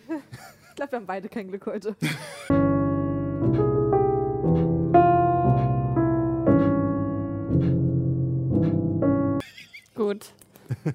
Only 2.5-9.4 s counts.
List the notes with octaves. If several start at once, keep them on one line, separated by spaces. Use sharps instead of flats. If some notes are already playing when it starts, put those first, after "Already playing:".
Already playing: G1 G2 E3 C#4
C2 A#2 E4
G#4
G#4
G4
F1 E2 C3 E3
F4
C2 A#2
E4
G#1 G2 E3 C#4
F1 F2 C#3 E3
G#1 G2 E3
C#4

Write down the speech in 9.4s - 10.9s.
gut.